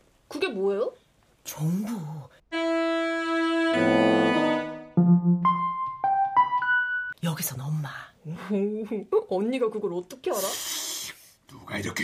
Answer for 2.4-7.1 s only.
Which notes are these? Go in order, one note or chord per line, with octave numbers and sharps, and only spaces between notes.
E4
F2 A2 B3
D#3 D4 D#4
F3
C6
G5
B5
F#6